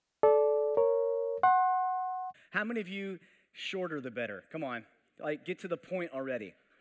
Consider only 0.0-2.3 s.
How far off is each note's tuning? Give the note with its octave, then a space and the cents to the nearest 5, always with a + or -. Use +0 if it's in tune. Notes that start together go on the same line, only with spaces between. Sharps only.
A4 -20 D5 -5
A#4 -10 C#5 +0
F#5 +0 C6 +35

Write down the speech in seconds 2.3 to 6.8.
How many of you shorter the better? Come on. Like get to the point already.